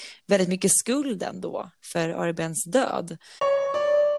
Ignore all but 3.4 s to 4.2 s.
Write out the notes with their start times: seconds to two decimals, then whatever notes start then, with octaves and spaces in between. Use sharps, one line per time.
3.41 C#5
3.74 D5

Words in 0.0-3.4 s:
väldigt mycket skuld ändå för Aribens död.